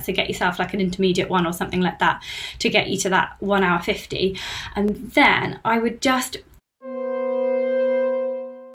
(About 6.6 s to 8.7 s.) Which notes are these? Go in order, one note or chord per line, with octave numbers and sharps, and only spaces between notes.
B3 C5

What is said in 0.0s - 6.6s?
So get yourself like an intermediate one or something like that to get you to that one hour 50. And then I would just,